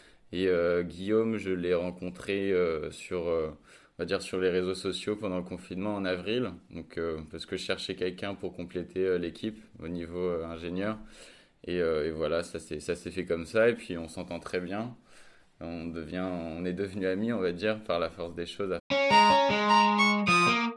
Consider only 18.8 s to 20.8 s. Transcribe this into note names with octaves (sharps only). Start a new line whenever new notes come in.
C#4
G#3 A#5
C#4
G#3
A#5
C#6
F3 D#6
A#3